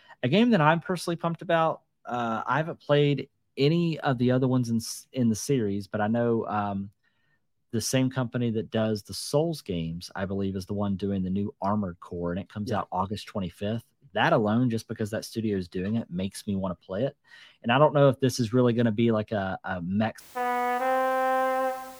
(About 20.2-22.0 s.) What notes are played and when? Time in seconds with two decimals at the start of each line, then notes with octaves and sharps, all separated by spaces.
20.36 B3
20.80 C4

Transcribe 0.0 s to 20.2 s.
a game that I'm personally pumped about. Uh, I haven't played any of the other ones in in the series, but I know um, the same company that does the Souls games, I believe, is the one doing the new Armored Core, and it comes yeah. out August 25th. That alone, just because that studio is doing it, makes me want to play it. And I don't know if this is really going to be like a, a mech